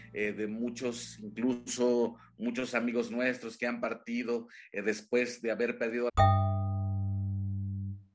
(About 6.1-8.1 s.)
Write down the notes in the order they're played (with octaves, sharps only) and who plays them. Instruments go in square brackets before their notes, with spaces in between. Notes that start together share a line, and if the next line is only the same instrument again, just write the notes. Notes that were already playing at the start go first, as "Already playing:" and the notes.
[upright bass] G2 [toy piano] E5 G5 D#6